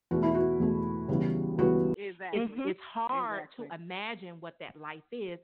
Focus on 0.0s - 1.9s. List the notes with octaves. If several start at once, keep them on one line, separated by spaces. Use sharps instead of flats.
E2 B2 A3 F#4
E4
F#4
E2 B2 A3
C#2 C#3 E3 G3 B3
C#2 C#3 E3 G3 B3 F#4